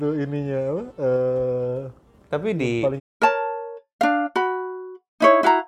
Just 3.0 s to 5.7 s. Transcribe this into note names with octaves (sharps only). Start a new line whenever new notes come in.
A#4 C#5 A5
D4 F5
F#4 B5
D#4 E4 C#5
E4 F#4 F5 A#5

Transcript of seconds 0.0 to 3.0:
itu ininya apa? eh, Tapi di Paling